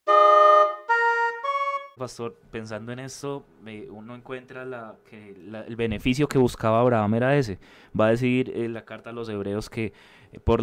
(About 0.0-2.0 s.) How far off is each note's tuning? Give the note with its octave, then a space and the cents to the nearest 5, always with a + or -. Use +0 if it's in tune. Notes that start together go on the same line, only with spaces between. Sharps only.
F4 +0 G#4 +0 D#5 -35
A#4 +5 A#5 -5
C#5 +25 C#6 +0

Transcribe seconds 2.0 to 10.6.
pastor, pensando en esto, me- uno encuentra la, que el beneficio que buscaba Abraham era ese. Va a decir eh, la carta a los hebreos que eh, por